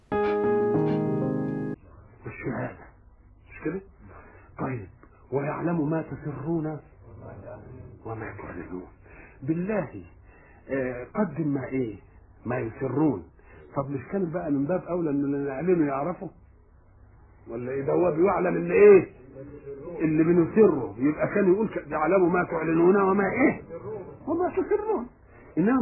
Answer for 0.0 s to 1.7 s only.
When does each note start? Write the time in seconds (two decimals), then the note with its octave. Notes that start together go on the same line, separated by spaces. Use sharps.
0.12 G#3 G#4
0.27 D#4
0.43 A#2 G#4
0.59 A#2
0.74 D#3
0.90 G#3
1.05 C3
1.21 C4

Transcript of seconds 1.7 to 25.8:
والشهادة. مش كده؟ طيب ويعلم ما تسرون وما تعلنون. بالله آه قدم ما إيه؟ ما يسرون. طب مش كان بقى من باب أولى إن اللي نعلنه يعرفه؟ ولا إيه ده هو بيعلم اللي إيه؟ اللي بنسره. يبقى كان يقول يعلموا ما تعلنون وما إيه؟ وما تسرون. انما